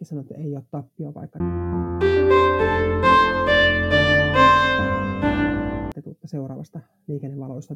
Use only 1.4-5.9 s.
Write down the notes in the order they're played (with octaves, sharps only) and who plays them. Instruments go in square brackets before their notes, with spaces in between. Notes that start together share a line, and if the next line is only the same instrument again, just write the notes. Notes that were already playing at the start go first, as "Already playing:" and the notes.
Already playing: [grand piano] F2 F3
F2
[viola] G4
[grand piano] D4
[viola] C5
[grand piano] F1 [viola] A4
[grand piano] F2 [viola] C5
[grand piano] F1 [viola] D5
[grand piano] D3 [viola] D5
[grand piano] C4 [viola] C5
[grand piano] G2
[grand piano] A1 [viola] D4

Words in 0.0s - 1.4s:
sanoivat, että ei ole tappio, vaikka